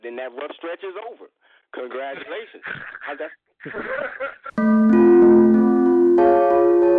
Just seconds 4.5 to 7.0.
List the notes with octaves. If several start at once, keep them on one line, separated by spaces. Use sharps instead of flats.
A3
C4 F4
A3
C4 F4
F4
G#4 C#5 F5 A5
F4
G#4 C#5 A5